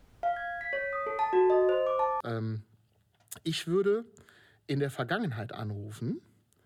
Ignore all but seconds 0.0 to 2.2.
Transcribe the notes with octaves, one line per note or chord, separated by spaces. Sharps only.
F5
G#6
B6
C#5
D#6
A4
A5
F#4
D#5
C5
D6
A5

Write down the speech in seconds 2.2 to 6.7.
ähm, ich würde in der Vergangenheit anrufen.